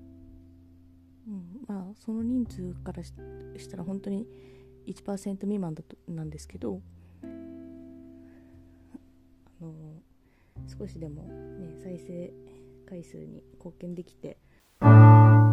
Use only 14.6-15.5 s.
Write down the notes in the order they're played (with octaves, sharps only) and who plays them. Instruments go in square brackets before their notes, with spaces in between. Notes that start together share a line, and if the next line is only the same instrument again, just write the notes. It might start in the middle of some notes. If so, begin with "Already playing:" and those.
[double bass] A2 D4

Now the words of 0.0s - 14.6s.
うんまあその人数からしたら本当に 1%未満だとなんですけど あの少しでもね再生回数に貢献できて